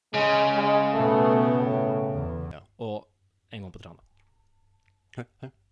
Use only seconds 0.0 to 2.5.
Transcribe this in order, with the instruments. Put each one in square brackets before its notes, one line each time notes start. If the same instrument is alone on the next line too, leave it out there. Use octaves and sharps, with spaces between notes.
[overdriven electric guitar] C#3 [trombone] G#3
[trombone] G#3
[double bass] B2 B3 [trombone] A3
[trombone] A2
[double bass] E2